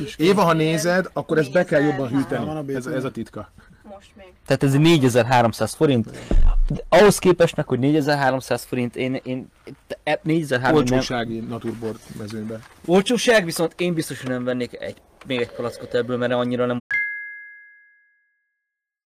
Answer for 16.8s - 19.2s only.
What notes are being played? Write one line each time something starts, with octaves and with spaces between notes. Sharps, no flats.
G#6 C7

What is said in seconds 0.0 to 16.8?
Kis. Éva, ha nézed, akkor ezt be kell jobban hűteni. Ez, ez a titka. Most még. Tehát ez 4300 forint. De ahhoz képestnek, hogy 4300 forint, én, én e- 4300 nem, Olcsósági naturbor mezőnyben. Olcsóság, viszont én biztos, hogy nem vennék egy, még egy palackot ebből, mert annyira nem